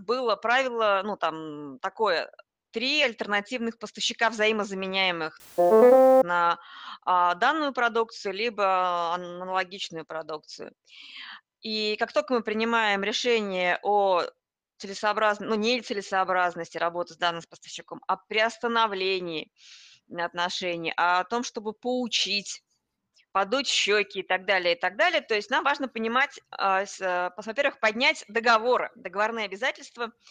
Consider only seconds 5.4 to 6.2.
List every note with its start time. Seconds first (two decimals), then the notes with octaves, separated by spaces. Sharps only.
5.58 F3
5.70 A3
5.81 B3
5.92 C4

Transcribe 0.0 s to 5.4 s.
было правило, ну, там, такое, три альтернативных поставщика взаимозаменяемых